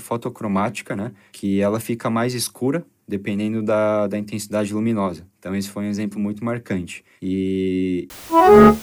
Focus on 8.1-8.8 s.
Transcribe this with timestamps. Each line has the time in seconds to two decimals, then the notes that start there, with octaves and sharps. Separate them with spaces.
8.32 E4
8.40 F#4
8.47 D2 G#4